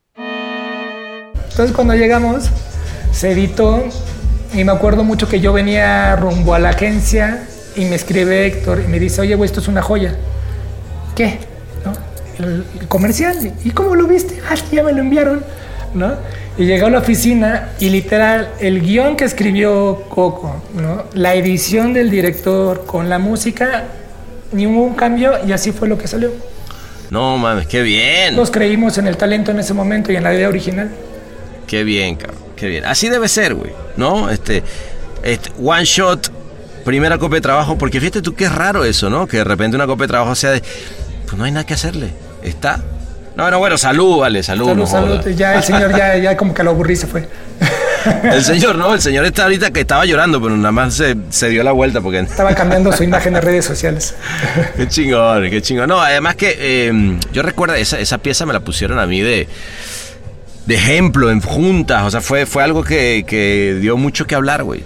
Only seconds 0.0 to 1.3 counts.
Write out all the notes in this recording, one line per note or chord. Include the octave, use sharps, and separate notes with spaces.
A3 B3 D#5